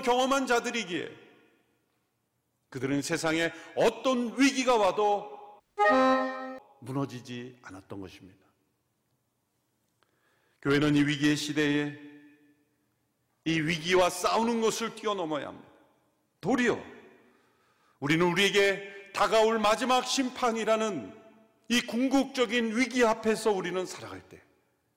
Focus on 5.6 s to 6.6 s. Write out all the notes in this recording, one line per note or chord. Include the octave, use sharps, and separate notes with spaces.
G#4
D#5
C4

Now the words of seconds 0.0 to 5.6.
경험한 자들이기에 그들은 세상에 어떤 위기가 와도